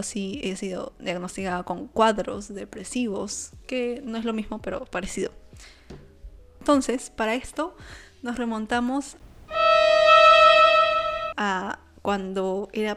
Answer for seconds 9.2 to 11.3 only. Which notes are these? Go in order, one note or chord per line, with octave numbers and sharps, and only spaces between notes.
D#5 E5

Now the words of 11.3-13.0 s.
a cuando era